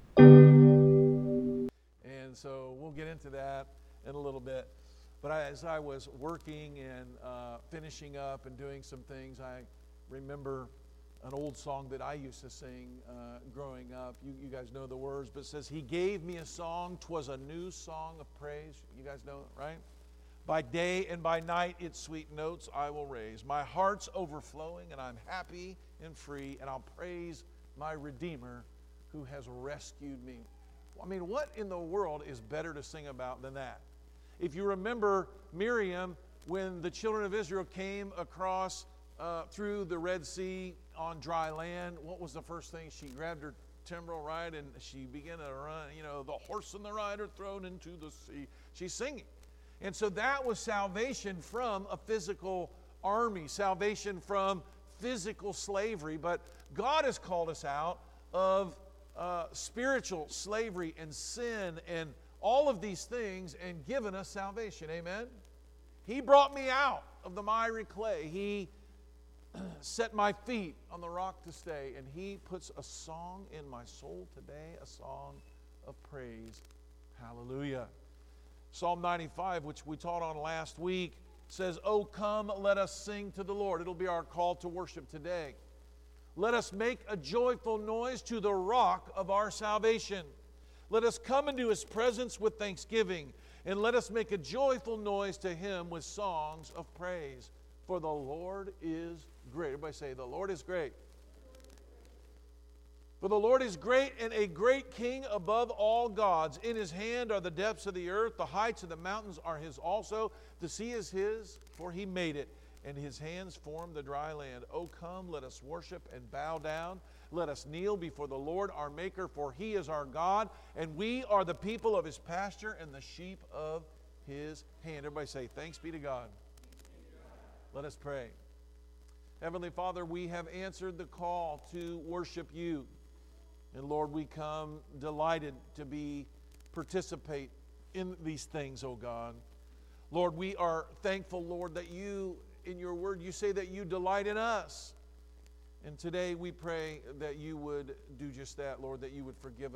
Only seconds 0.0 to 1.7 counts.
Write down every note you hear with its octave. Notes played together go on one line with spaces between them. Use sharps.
D3 B3 G4 D5